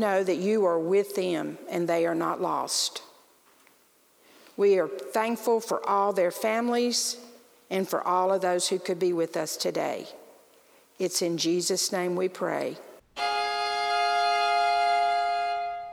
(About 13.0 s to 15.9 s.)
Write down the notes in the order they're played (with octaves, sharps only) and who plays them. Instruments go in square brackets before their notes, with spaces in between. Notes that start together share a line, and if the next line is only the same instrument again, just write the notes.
[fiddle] G#4 F5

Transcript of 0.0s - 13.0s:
know that you are with them and they are not lost. We are thankful for all their families and for all of those who could be with us today. It's in Jesus' name we pray.